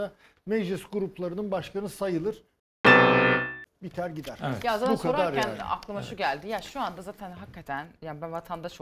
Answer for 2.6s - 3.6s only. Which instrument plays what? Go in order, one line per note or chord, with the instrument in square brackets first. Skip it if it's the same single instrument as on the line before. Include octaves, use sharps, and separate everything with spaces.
[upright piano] B1 C3 B3 A6 E7